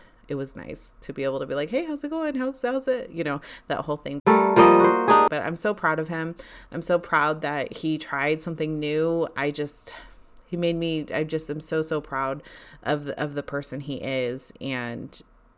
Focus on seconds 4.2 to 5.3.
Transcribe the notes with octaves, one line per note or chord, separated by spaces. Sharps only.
G3 A3 A4 A#4
F3 G3 A#3 D#5
F#4 C5
D4 D#4 G4 G#4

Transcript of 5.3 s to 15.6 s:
But I'm so proud of him. I'm so proud that he tried something new. I just he made me I just am so so proud of the, of the person he is and